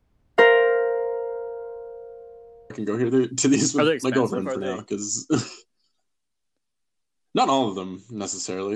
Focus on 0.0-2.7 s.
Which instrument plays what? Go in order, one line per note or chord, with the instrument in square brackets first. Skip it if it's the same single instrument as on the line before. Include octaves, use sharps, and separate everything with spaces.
[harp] A#4 C5 F5